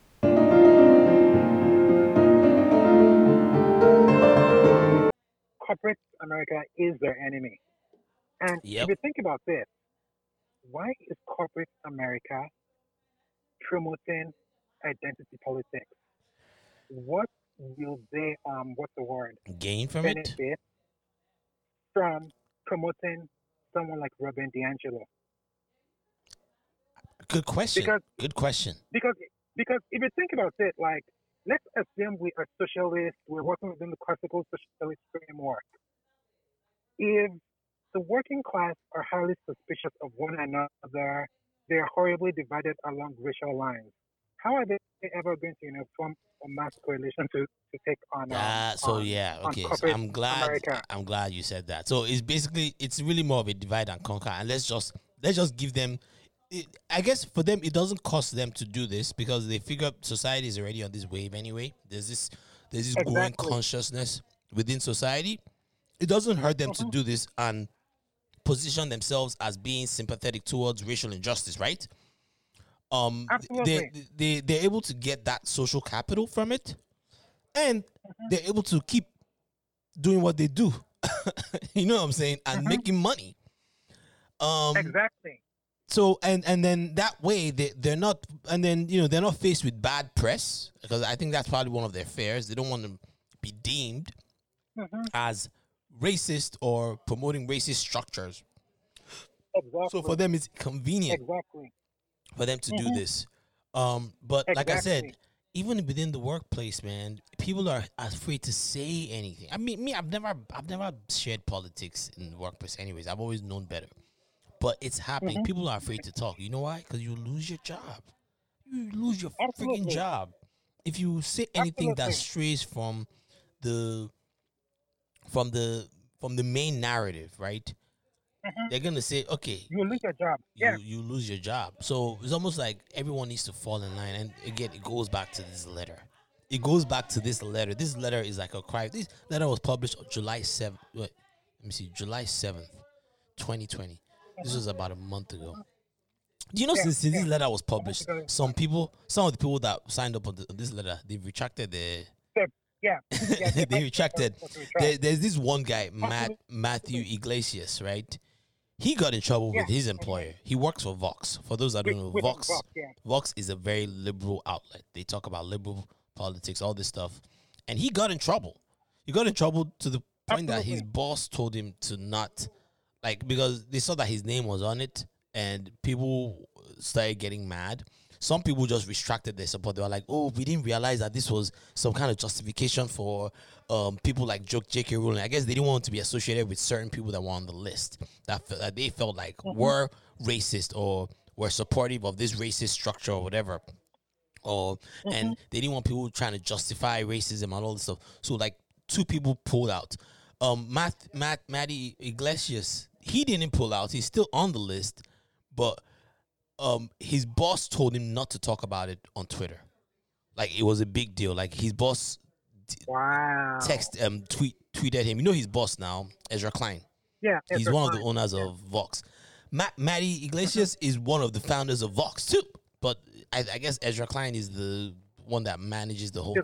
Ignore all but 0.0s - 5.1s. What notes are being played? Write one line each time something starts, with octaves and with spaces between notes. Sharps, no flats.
A#2 D4
D#4
F3 F4
D#4
C4 D4
F3
A#2
F3
F3
A#2 D#4
C4 D4
D#4
A3 D#4
F4
A3
D3
D3 G4
A3 A#4
D3 C5
D5
D3 C5
A#4
D#3 A4
A4
D#3